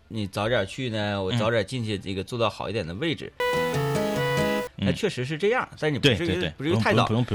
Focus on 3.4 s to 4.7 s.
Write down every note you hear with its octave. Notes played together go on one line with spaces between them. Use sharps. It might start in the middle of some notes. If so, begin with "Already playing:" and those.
Already playing: B4
E3 B3
C#3 A4
G#3 C#4 E4
C#3 B4
G#3 C#4 E4